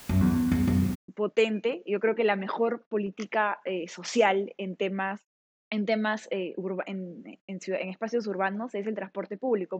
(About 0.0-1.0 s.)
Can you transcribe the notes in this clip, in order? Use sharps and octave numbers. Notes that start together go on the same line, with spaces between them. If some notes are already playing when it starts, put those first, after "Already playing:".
F#2
E2
E2
F#2